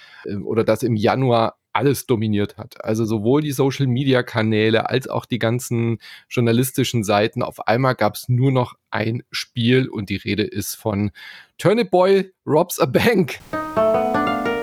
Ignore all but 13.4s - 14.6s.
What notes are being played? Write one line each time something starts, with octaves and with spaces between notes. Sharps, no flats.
D#4
A3
B3
D4
F5
A#4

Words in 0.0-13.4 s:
äh, oder das im Januar alles dominiert hat. Also sowohl die Social-Media-Kanäle als auch die ganzen journalistischen Seiten. Auf einmal gab es nur noch ein Spiel und die Rede ist von Turnip Boy Robs a Bank.